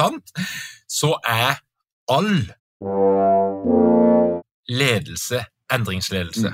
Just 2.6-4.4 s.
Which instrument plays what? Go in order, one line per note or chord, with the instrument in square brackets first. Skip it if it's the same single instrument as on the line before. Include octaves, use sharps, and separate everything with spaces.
[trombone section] G2
[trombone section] F2 [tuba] A#3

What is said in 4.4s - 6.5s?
ledelse endringsledelse.